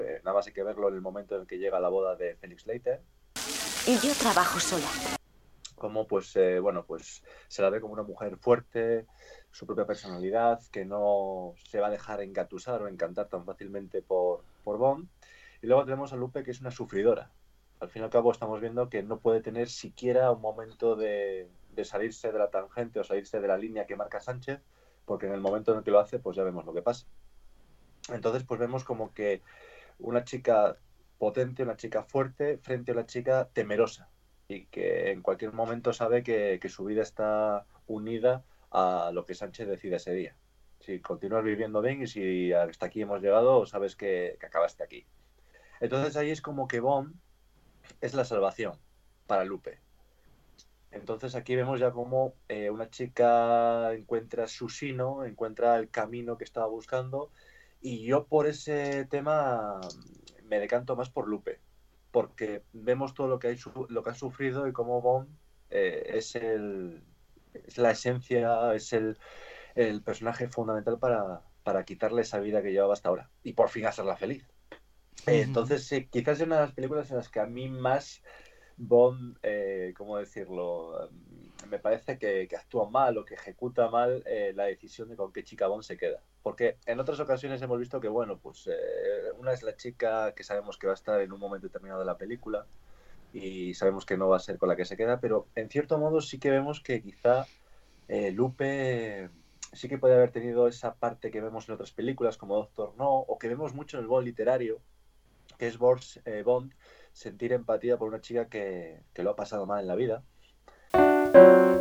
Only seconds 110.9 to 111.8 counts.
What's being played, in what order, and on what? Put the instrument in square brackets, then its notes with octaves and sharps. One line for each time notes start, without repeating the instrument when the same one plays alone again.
[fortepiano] D4 F#4 [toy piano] E5
[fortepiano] F#3 C4 [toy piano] F4 C#5 D5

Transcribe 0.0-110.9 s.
Eh, nada más hay que verlo en el momento en el que llega la boda de Félix Leiter. Y yo trabajo sola. Como pues, bueno, pues se la ve como una mujer fuerte, su propia personalidad, que no se va a dejar engatusar o encantar tan fácilmente por, por Bond. Y luego tenemos a Lupe, que es una sufridora. Al fin y al cabo estamos viendo que no puede tener siquiera un momento de, salirse de la tangente o salirse de la línea que marca Sánchez, porque en el momento en el que lo hace, pues ya vemos lo que pasa. Entonces, pues vemos como que una chica potente, una chica fuerte, frente a una chica temerosa y que en cualquier momento sabe que, que su vida está unida a lo que Sánchez decide ese día. Si continúas viviendo bien y si hasta aquí hemos llegado, sabes que, que acabaste aquí. Entonces ahí es como que Bond es la salvación para Lupe. Entonces aquí vemos ya como eh, una chica encuentra su sino, encuentra el camino que estaba buscando y yo por ese tema me decanto más por Lupe, porque vemos todo lo que, hay, lo que ha sufrido y cómo Bond eh, es, el, es la esencia, es el, personaje fundamental para quitarle esa vida que llevaba hasta ahora y por fin hacerla feliz. Eh, entonces, sí, quizás es una de las películas en las que a mí más Bond, eh, ¿cómo decirlo? Mm, me parece que, actúa mal o que ejecuta mal eh, la decisión de con qué chica Bond se queda. Porque en otras ocasiones hemos visto que, bueno, pues eh, una es la chica que sabemos que va a estar en un momento determinado de la película y sabemos que no va a ser con la que se queda, pero en cierto modo sí que vemos que quizá eh, Lupe sí que puede haber tenido esa parte que vemos en otras películas como Doctor No o que vemos mucho en el Bond literario, que es eh, Bond, sentir empatía por una chica que, que, lo ha pasado mal en la vida.